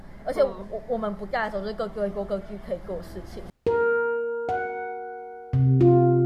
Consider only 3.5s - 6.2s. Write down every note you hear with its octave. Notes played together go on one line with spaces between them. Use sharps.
A#4
F#5
C3
F4